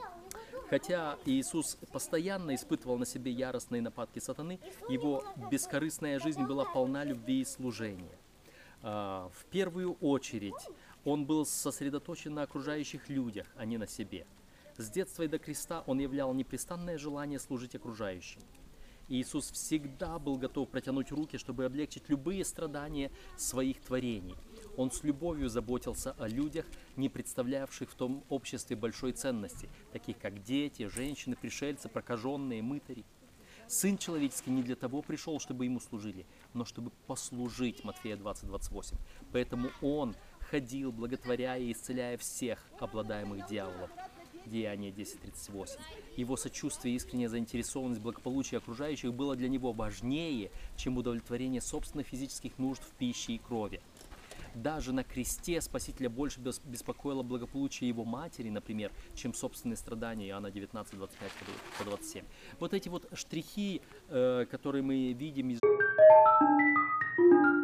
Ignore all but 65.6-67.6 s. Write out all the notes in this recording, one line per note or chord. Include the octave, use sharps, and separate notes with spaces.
G#4
G6
D#5
A5
E6
D4
B6
D#6
A#6
F4
D4
F6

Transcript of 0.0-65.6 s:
Хотя Иисус постоянно испытывал на себе яростные нападки сатаны, его бескорыстная жизнь была полна любви и служения. А, в первую очередь он был сосредоточен на окружающих людях, а не на себе. С детства и до креста он являл непрестанное желание служить окружающим. Иисус всегда был готов протянуть руки, чтобы облегчить любые страдания своих творений. Он с любовью заботился о людях, не представлявших в том обществе большой ценности, таких как дети, женщины, пришельцы, прокаженные, мытари– Сын человеческий не для того пришел, чтобы ему служили, но чтобы послужить, Матфея 20, 28. Поэтому он ходил, благотворяя и исцеляя всех обладаемых дьяволов. Деяние 10.38. Его сочувствие и искренняя заинтересованность в благополучии окружающих было для него важнее, чем удовлетворение собственных физических нужд в пище и крови. Даже на кресте Спасителя больше беспокоило благополучие его матери, например, чем собственные страдания Иоанна 19, 25 по 27. Вот эти вот штрихи, э, которые мы видим из